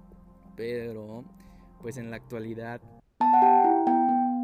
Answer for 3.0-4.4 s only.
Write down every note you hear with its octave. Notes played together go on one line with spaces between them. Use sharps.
B3 A5
F#5
G4 G5
E4
B3 G5
B3